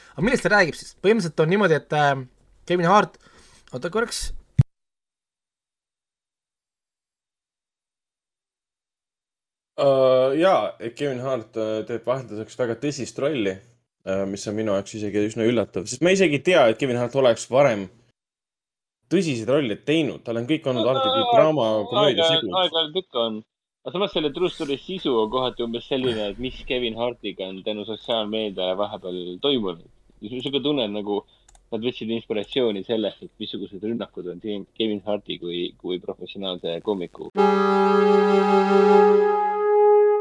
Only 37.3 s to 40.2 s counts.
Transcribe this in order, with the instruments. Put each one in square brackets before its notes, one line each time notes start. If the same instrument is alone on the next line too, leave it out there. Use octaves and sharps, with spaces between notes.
[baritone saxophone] G3 [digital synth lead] G#4